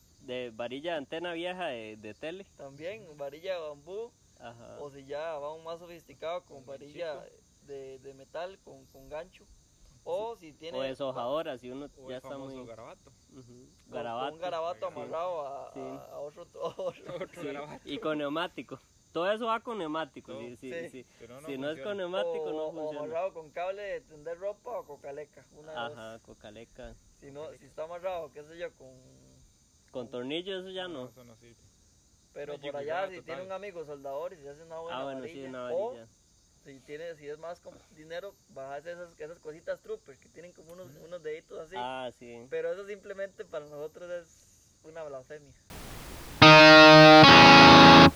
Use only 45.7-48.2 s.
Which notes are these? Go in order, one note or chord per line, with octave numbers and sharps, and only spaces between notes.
D#3 D#4
E2 C#4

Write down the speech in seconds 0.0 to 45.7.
De varilla de antena vieja de, de tele. también varilla de bambú, Ajá. o si ya va un más sofisticado con Con varilla de, de metal con, con gancho. O si tiene O deshojadora, si uno O ya el está muy... garabato. Ujú. con- Garabato. con un garabato amarrado a, Sí. a- a otro, otro- Otro Sí, garabato. Y con neumático. Todo eso va con neumático. Todo. sí, sí, Sí. sí. Pero no si no es con neumático, o, no o funciona. amarrado con cable de tender ropa o cocaleca. Una de dos. Ajá, cocaleca. Si, no, si está amarrado, qué sé yo, con Con tornillos eso ya no. Eso no sirve. Pero por allá, si total. tiene un amigo soldador y se hace una buena Ah, bueno, varilla, sí, una o si tiene, si es más con dinero, bajas esas, esas cositas trooper que tienen como unos, unos deditos así. Ah, sí. Pero eso simplemente para nosotros es una blasfemia.